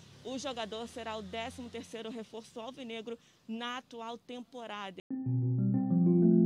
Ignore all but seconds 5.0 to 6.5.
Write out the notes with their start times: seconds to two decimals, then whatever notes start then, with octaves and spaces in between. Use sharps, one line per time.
5.11 C4
5.26 B2
5.42 B2
5.59 G3
5.74 C4
5.90 F3
6.06 F4
6.22 A3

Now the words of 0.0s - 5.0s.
o jogador será o 13º reforço alvinegro na atual temporada.